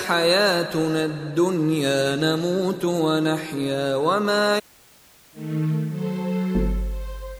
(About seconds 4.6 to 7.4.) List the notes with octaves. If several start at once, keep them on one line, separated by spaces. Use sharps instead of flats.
D#3 A3
F#3 A4 C5
G1
C5